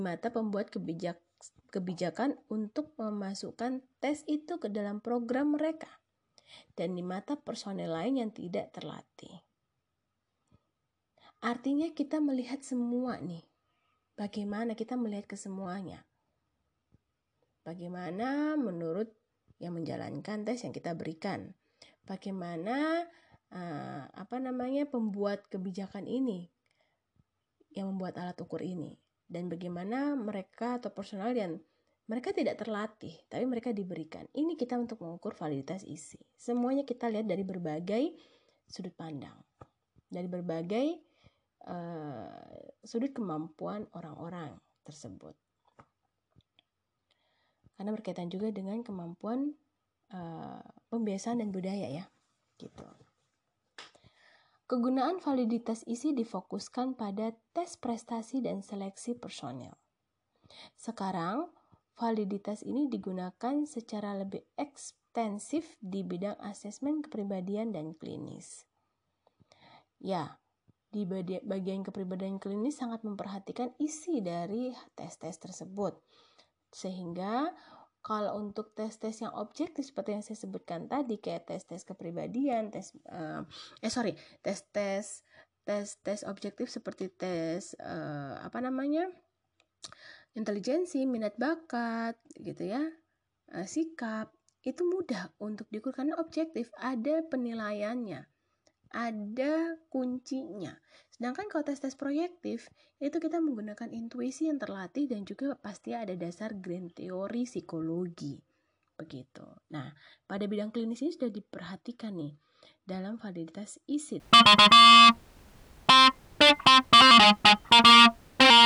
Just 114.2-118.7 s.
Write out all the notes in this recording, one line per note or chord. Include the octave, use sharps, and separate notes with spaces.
A#3
G#3
G#3
A#3
C4
D4
C4
A#3
C4
A#3
G#3
G#3
A#3
A#3
C4
A#3